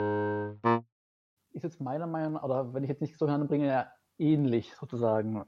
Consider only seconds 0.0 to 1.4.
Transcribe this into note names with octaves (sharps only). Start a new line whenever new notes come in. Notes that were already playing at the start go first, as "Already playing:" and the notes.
Already playing: G#2
A#2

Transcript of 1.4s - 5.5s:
ist jetzt meiner Meinung nach, oder wenn ich jetzt nicht so bringe, ja ähnlich sozusagen